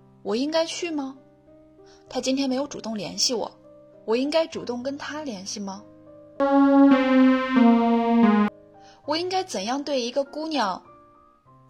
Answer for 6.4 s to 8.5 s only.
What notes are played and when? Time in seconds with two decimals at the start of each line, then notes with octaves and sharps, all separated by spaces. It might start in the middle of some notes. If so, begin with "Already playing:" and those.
Already playing: C#4
6.91 C4
7.56 A#3
8.23 G#3